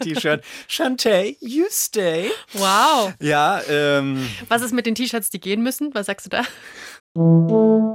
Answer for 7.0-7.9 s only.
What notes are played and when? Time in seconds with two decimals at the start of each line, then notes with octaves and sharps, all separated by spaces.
7.16 E3
7.49 A3